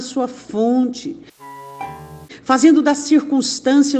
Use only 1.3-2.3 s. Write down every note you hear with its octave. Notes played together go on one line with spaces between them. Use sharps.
C#3 B5
D#2 D3 G5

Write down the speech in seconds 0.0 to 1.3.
sua fonte,